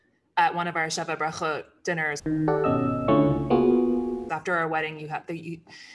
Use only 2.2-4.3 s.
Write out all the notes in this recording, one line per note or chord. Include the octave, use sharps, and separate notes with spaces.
D#3
G4 A4 D5 F#5
G#1 B2 C#4 D#5 E6
D3 A3 C#4 E4 F4 C#6
C#2
A#3 B3 F4 F#4 G#4